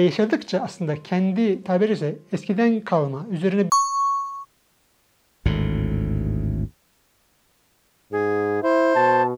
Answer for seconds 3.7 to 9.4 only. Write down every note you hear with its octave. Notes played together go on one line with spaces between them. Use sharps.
C#6
G#1 D2 A2
G#2 G#4
E4 C5
B2 A5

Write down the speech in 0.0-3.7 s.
yaşadıkça aslında kendi tabiriyle eskiden kalma, üzerine